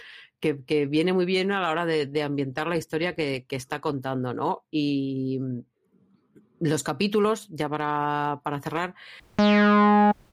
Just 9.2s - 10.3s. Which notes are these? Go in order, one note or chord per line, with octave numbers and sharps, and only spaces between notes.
G#3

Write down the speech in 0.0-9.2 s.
Que, viene muy bien a la hora de, ambientar la historia que, que, está contando, ¿no? Y los capítulos, ya para, para cerrar,